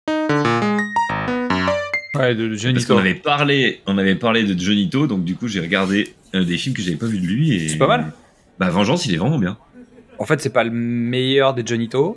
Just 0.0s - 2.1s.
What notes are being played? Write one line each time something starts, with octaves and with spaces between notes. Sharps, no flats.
D#4
D3
A#2
G#3
A#6
A#5
G#1
B3
F#2
D5
C7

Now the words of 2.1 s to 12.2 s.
Ouais, de Johnny Parce qu'on avait parlé, on avait parlé de Johnny To, donc du coup j'ai regardé euh, des films que j'avais pas vu de lui. Et... C'est pas mal. Bah Vengeance, il est vraiment bien. En fait, c'est pas le meilleur des Johnny To.